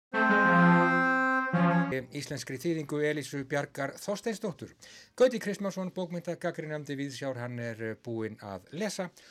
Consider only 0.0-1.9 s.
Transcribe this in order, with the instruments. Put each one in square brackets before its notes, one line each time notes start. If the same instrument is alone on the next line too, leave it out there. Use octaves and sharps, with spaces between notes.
[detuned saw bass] A3 [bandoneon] C4 C5
[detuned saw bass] G#3
F3
[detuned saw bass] F3 [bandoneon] C#4 C#5
[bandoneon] C#4 C#5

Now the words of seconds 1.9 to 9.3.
íslenskri þýðingu Elísu Bjarkar Þorsteinsdóttur. Gauti Kristmánsson, bókmyndagagrinandi Víðsjár, hann er búinn að lesa